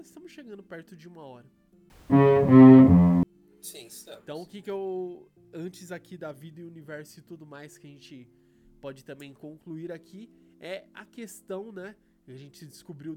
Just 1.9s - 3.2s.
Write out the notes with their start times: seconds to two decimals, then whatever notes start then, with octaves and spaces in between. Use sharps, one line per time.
2.12 C#3
2.47 C3
2.88 F2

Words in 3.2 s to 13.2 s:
Sim, estamos. Então o que que eu. Antes aqui da vida e universo e tudo mais que a gente pode também concluir aqui é a questão, né? A gente descobriu